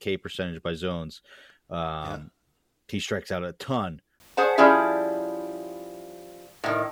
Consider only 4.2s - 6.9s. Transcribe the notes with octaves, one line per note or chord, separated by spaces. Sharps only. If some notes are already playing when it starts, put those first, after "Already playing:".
G#4 C5 F#5 A5
F3 G3 C#4 E4 G#4 E5
A2 D#3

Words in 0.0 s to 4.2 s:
K percentage by zones, um, yeah. he strikes out a ton